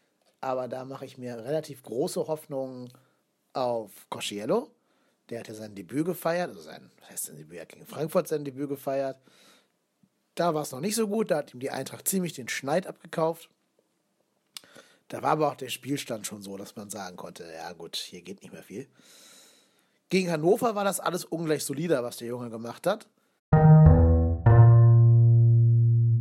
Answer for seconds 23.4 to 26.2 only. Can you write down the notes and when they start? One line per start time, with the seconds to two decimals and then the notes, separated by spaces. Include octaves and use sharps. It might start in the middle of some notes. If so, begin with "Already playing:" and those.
23.53 D#3
23.86 E2
24.46 A#2